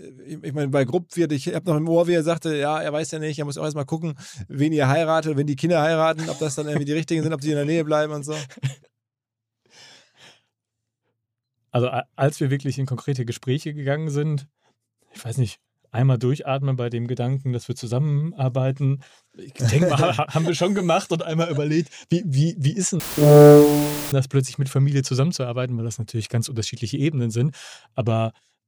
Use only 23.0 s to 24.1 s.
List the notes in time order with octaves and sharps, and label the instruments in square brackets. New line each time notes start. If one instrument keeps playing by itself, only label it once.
[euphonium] D3